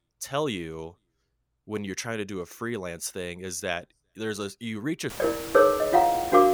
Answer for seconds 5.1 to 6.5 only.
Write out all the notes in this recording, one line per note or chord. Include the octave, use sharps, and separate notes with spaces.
E4 A#4 D5
D#4 G#4 A#4 B4 C#5 E6
D#5
E4 F4 F5 F#5 A#5
D4 F#4 A#4 F5 D6